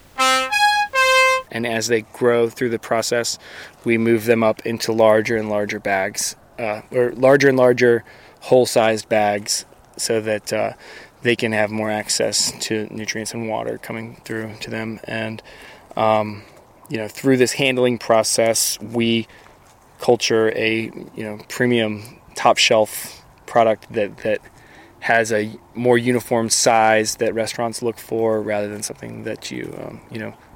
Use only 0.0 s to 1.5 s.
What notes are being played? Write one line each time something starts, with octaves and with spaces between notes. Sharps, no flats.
C4
G#5
C5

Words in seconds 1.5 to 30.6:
And as they grow through the process we move them up into larger and larger bags uh, or larger and larger whole-sized bags so that uh, they can have more access to nutrients and water coming through to them. And um, you know through this handling process we culture a you know premium top shelf product that that has a more uniform size that restaurants look for rather than something that you um, you know